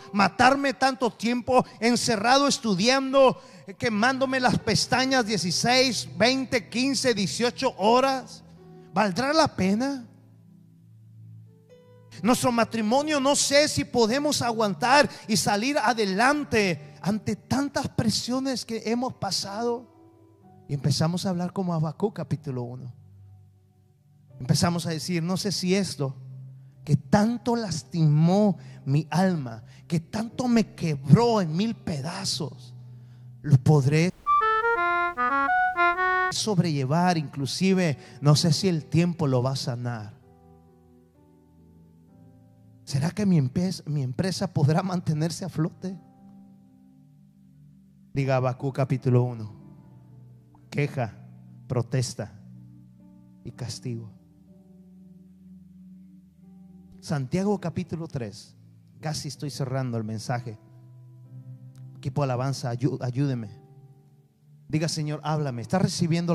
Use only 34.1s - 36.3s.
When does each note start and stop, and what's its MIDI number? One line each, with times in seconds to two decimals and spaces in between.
34.27 34.41 86
34.41 34.58 69
34.63 34.72 70
34.76 35.08 65
35.18 35.26 59
35.30 35.46 61
35.48 35.69 78
35.77 35.90 65
35.97 36.29 66